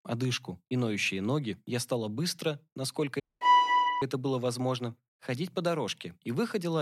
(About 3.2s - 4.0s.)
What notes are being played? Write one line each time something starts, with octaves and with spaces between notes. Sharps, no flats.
B5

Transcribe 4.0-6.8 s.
это было возможно, ходить по дорожке и выходила